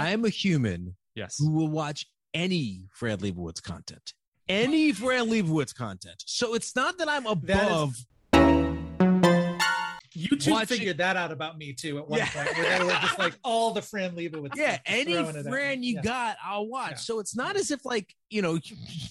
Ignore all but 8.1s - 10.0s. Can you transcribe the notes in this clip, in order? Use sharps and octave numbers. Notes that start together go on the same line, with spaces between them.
D#2 E3 C#4 E4 A#5 A#6
F#3
F3 C5 B5 A6
A5 A#5 C6 C#6 F6 F#6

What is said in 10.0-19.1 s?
YouTube Watching- figured that out about me too at one Yeah. point, where they were just like all the Fran Lebowitz. yeah, any throwing it at friend you Yeah. got, I'll watch. Yeah. So it's not as if like you know.